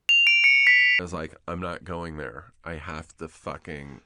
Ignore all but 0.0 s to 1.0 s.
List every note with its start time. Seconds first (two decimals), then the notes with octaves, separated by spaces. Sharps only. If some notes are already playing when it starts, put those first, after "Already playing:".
0.09 F7
0.27 D7
0.44 C#7
0.67 B6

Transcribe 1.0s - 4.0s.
was like, I'm not going there. I have to fucking